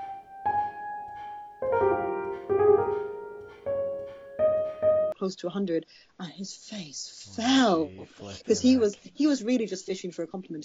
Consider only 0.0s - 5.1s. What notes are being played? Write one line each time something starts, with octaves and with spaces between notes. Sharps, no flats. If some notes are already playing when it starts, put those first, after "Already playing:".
Already playing: G5
G#5
C5
A#4
G4
F4
G4
G#4
G4
A#4
C#5
D#5
D#5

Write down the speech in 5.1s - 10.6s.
close to 100. And his face fell because he was he was really just fishing for a compliment